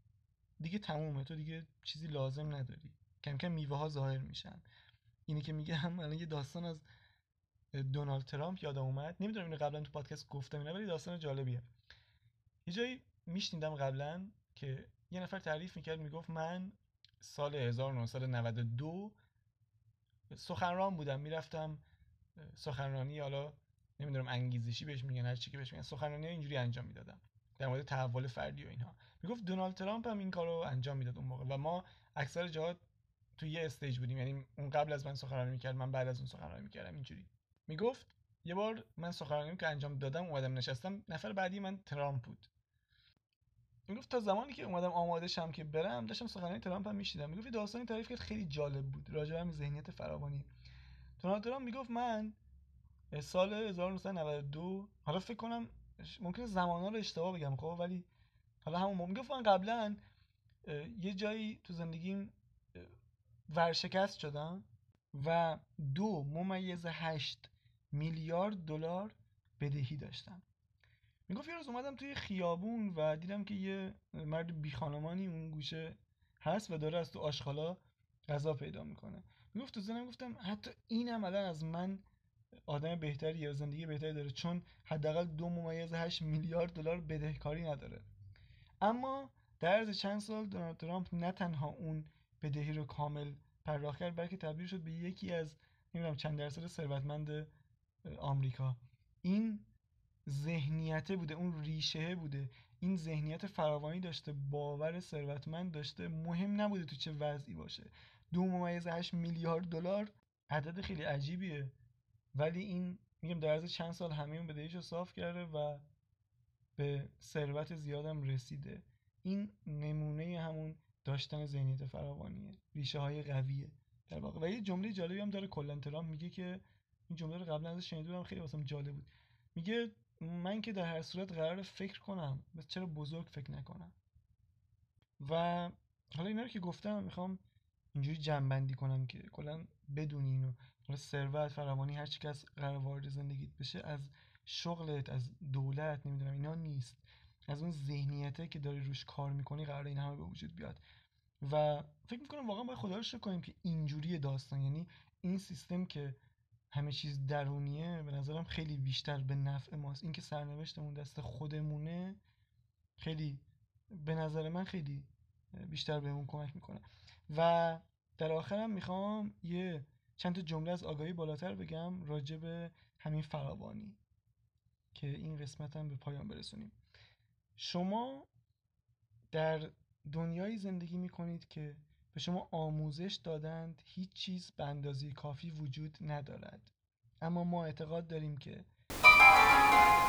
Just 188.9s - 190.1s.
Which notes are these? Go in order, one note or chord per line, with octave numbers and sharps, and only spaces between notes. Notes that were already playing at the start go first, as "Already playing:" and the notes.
D#5 B5 D6 D#6
G5 G#5 C6 E6
B3 C#4 A4
C#4 F4 G#4
B3 F4 C6
F4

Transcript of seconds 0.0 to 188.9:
دیگه تمومه. تو دیگه چیزی لازم نداری. کم کم میوه ها ظاهر میشن. اینی که میگه هم الان یه داستان از دونالد ترامپ یادم اومد. نمی‌دونم اینو قبلا تو پادکست گفتم اینا ولی داستان جالبیه. یه جایی میشنیدم قبلا که یه نفر تعریف می‌کرد می‌گفت من سال 1992 سخنران بودم. می‌رفتم سخنرانی حالا نمی‌دونم انگیزشی بهش میگن هر چی که بهش میگن سخنرانی اینجوری انجام می‌دادم. در مورد تحول فردی و اینها. می‌گفت دونالد ترامپ هم این کارو انجام می‌داد اون موقع و ما اکثر جاها تو یه استیج بودیم. یعنی اون قبل از من سخنرانی می‌کرد من بعد از اون سخنرانی می‌کردم اینجوری. می‌گفت یه بار من سخنرانی که انجام دادم اومدم نشستم. نفر بعدی من ترامپ بود. می‌گفت تا زمانی که اومدم آماده شم که برم داشتم سخنرانی ترامپ هم میشیدم می‌گفت داستانی تعریف کرد خیلی جالب بود. راجع به ذهنیت فراوانی. دونالد ترامپ می‌گفت من سال 1992 حالا فکر کنم ممکنه زمانا رو اشتباه بگم خب ولی حالا همون می‌گفت من قبلا یه جایی تو زندگیم ورشکست شدم و دو ممیز هشت میلیارد دلار بدهی داشتم. می‌گفت یه روز اومدم توی خیابون و دیدم که یه مرد بی خانمانی اون گوشه هست و داره از تو آشخالا غذا پیدا می‌کنه. می‌گفت تو زنم گفتم حتی اینم الان از من آدم بهتری یا زندگی بهتری داره چون حداقل دو ممیز هشت میلیارد دلار بدهکاری نداره. اما در عرض چند سال دونالد ترامپ نه تنها اون بدهی رو کامل پرداخت کرد بلکه تبدیل شد به یکی از نمی‌دونم چند درصد ثروتمند آمریکا. این ذهنیته بوده اون ریشه بوده. این ذهنیت فراوانی داشته باور ثروتمند داشته. مهم نبوده تو چه وضعی باشه. دو ممیز هشت میلیارد دلار عدد خیلی عجیبیه. ولی این میگم در عرض چند سال همه اون بدهیش رو صاف کرده و به ثروت زیادم رسیده. این نمونه همون داشتن ذهنیت فراوانیه. ریشه های قویه. در واقع و یه جمله جالبی هم داره کلا میگه که این جمله رو قبلا ازش شنیده بودم خیلی واسم جالب بود. میگه من که در هر صورت قرار فکر کنم بس چرا بزرگ فکر نکنم؟ و حالا اینا رو که گفتم می‌خوام اینجوری جنبندی کنم که کلا بدونی اینو. حالا ثروت فراوانی هر چی که قرار وارد زندگیت بشه از شغلت از دولت نمی‌دونم اینا نیست. از اون ذهنیته که داری روش کار می‌کنی قرار این همه به وجود بیاد. و فکر می‌کنم واقعا باید خدا رو شکر کنیم که اینجوری داستان یعنی این سیستم که همه چیز درونیه. به نظرم خیلی بیشتر به نفع ماست. اینکه سرنوشتمون دست خودمونه خیلی به نظر من خیلی بیشتر بهمون کمک می‌کنه. و در آخرم می‌خوام یه چند تا جمله از آگاهی بالاتر بگم راجع به همین فراوانی که این قسمت هم به پایان برسونیم. شما در دنیایی زندگی می‌کنید که به شما آموزش دادند هیچ چیز به اندازه کافی وجود ندارد. اما ما اعتقاد داریم که